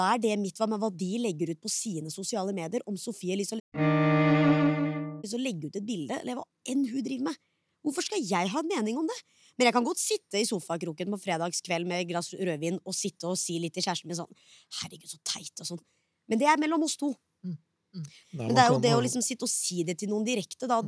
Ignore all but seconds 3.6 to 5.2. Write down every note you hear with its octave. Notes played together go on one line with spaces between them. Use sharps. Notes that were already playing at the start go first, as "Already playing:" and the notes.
D#3 D4